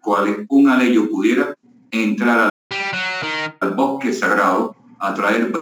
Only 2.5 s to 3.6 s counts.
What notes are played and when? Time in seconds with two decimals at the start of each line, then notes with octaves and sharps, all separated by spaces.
2.71 G3
2.94 F#3
3.23 D#3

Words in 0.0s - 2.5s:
cuales un aleyo pudiera entrar